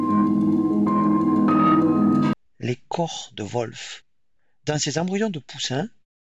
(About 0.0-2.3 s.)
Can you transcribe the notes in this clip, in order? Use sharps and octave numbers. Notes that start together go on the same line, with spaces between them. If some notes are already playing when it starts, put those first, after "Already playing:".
Already playing: G#2 E3 B3 C6
G#3
E3
G#2
B3
G#3
E3 C6
G#2
B3
G#3
E3 D#6
G#2
B3
G#3
D3